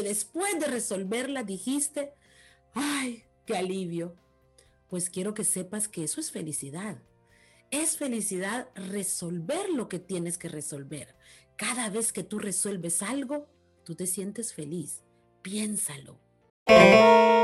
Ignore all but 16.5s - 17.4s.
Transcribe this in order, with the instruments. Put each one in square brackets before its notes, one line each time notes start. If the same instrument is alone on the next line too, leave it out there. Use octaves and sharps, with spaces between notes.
[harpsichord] A3 [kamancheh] C5
[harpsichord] F3
G3
A3
[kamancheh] A#4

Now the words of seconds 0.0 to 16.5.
después de resolverlas dijiste, ay, qué alivio. Pues quiero que sepas que eso es felicidad. Es felicidad resolver lo que tienes que resolver. Cada vez que tú resuelves algo, tú te sientes feliz. Piénsalo,